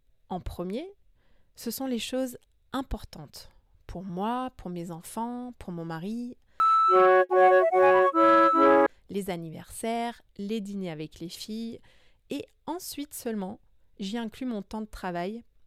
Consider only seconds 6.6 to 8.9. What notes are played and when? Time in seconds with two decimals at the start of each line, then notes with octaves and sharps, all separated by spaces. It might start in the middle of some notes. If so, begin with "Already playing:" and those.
Already playing: E6
6.89 F#4 C#5
7.30 F#4 G#5
7.34 C#5
7.40 F#5
7.50 C#5
7.61 E5
7.72 F#4 C#5 F#5
7.82 G#5
7.92 B5
8.02 C#6
8.13 E4 C#5 E6
8.54 C#4 E4 G#4 C#5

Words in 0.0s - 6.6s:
en premier, ce sont les choses importantes pour moi, pour mes enfants, pour mon mari,